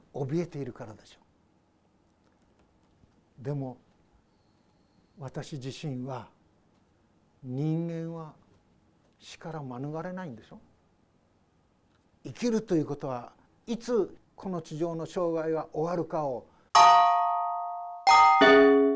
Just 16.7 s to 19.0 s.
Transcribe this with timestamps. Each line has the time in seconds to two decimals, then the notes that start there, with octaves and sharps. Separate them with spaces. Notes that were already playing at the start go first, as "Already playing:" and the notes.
16.75 F5 A5 A#5 C#6 D#6
18.07 G5 A#5 D#6
18.41 C#4 G#4 E5